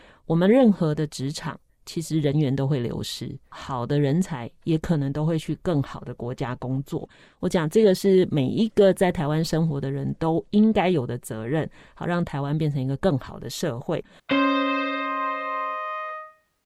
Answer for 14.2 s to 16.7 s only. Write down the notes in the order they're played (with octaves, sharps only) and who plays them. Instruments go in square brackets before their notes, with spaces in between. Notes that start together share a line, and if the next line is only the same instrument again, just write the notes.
[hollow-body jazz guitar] C#4 [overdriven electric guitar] C5 C6 [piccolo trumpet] D#5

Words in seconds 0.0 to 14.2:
我们任何的职场，其实人员都会流失，好的人才也可能都会去更好的国家工作。我讲这个是每一个在台湾生活的人都应该有的责任，好让台湾变成一个更好的社会。